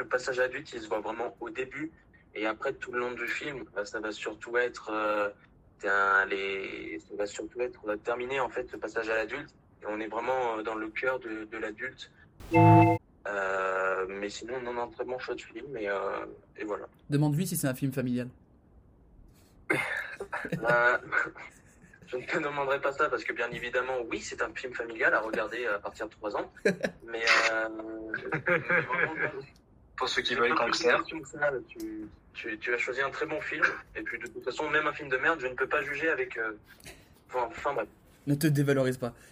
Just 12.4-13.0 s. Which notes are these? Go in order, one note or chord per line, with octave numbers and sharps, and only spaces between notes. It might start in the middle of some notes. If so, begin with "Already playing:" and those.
A2 E3 F5 A5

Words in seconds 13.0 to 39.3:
Euh, mais sinon, non, non, très bon choix de film. Et, euh, et voilà. Demande-lui si c'est un film familial. Euh, je ne te demanderai pas ça parce que bien évidemment, oui, c'est un film familial à regarder à partir de 3 ans. Mais euh, pour ceux qui veulent ça. Tu, tu, tu as choisi un très bon film. Et puis de toute façon, même un film de merde, je ne peux pas juger avec. Euh... Enfin, enfin bref. Ne te dévalorise pas.